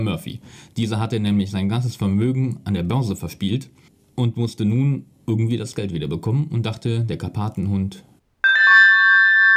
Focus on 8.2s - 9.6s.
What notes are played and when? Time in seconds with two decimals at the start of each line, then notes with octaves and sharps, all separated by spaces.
8.44 G6
8.55 A6
8.67 C#6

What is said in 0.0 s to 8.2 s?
Murphy. Dieser hatte nämlich sein ganzes Vermögen an der Börse verspielt und musste nun irgendwie das Geld wiederbekommen und dachte, der Karpatenhund